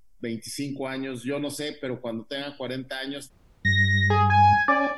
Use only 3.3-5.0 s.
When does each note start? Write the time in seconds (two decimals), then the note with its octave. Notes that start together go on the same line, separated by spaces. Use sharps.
3.65 G2 A#6
4.10 G#4
4.30 G#5
4.68 C#4 D5 G#5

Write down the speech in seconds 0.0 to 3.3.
25 años, yo no sé, pero cuando tenga 40 años